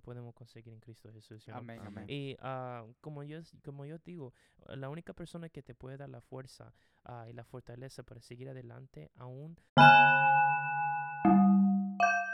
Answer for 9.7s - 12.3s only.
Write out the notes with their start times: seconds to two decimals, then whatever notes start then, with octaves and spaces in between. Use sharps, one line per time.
9.77 D3 G#5 B5 F#6 E7
11.25 G3
12.00 F5 G6